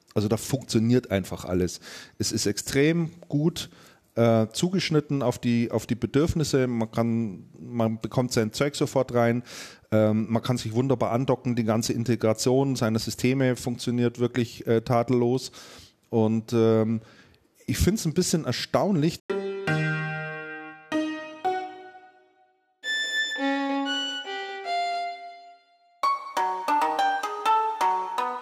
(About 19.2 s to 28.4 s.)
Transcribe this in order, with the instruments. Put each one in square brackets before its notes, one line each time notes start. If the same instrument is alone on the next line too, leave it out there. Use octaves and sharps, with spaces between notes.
[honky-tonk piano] G3
D#3
D#4
F#4
[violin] A6
C#4
F#6
G4
F5
[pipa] C#6
F#3
D4
D#3
G5
G#4
A4
F#3
B3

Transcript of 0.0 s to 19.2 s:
Also da funktioniert einfach alles. Es ist extrem gut äh, zugeschnitten auf die auf die Bedürfnisse. Man kann, man bekommt sein Zeug sofort rein. Ähm, man kann sich wunderbar andocken. Die ganze Integration seiner Systeme funktioniert wirklich äh, tadellos und ähm, ich finde es ein bisschen erstaunlich,